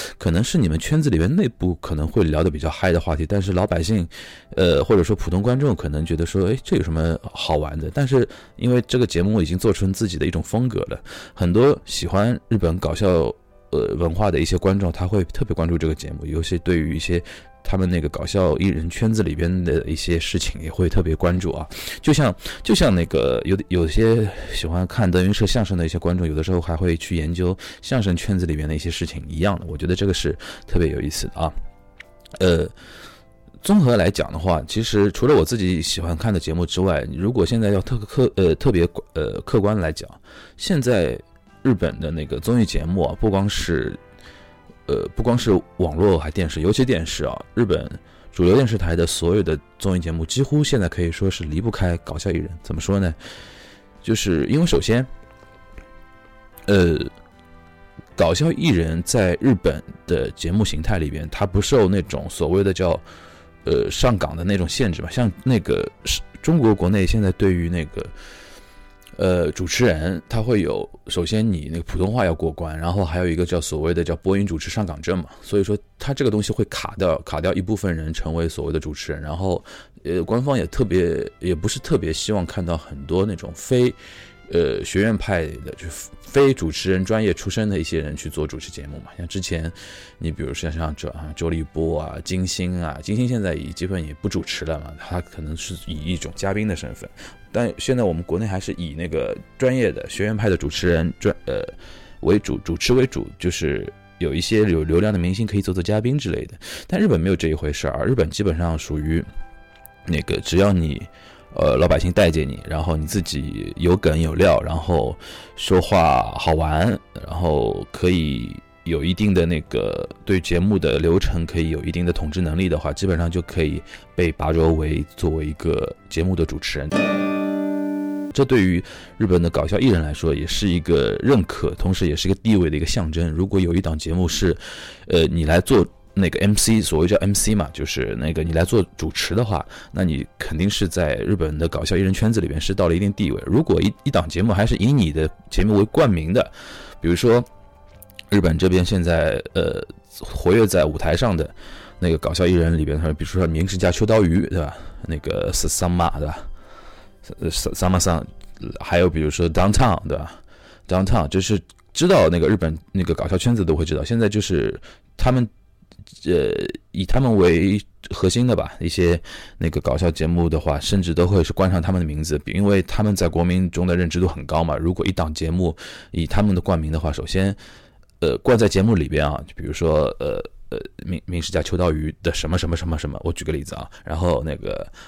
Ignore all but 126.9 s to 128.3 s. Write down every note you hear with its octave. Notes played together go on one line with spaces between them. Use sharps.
G3 D4 D#5